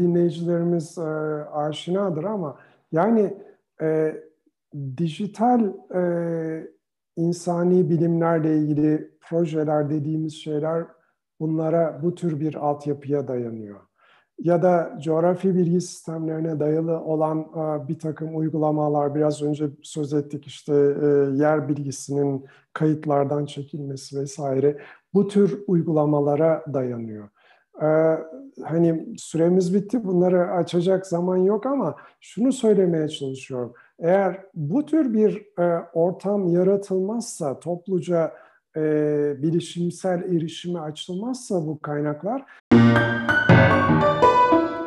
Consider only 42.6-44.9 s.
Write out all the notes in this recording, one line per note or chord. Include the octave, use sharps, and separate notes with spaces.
A#2
G6
F#6
G1
C#6
D#2
D5
B4
E4